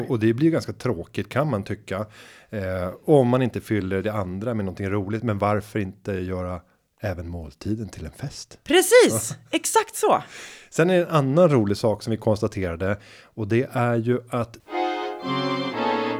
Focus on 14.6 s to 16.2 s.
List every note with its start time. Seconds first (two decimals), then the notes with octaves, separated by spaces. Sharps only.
14.70 D#4 F4 G#4 C5 F#5
15.21 C#3 F#3 C4 C6 D6 C7
15.74 A#2 B3 C#4 D#4 G#4 A4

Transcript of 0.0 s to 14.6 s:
Och, och det blir ganska tråkigt kan man tycka. Eh, om man inte fyller det andra med någonting roligt, men varför inte göra även måltiden till en fest. Precis, exakt så. Sen är det en annan rolig sak som vi konstaterade och det är ju att